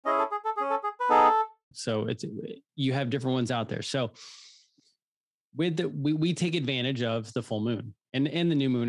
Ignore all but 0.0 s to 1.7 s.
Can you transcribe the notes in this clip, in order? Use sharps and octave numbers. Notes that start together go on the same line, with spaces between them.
C#4 E4 G#4 D#5
A4
G#4
A4
G#4
C#4
A4
G#4
B4
B3 D#4 G#4 A4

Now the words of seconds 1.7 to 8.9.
So, it's you have different ones out there. So, with the, we, we take advantage of the full moon and and the new moon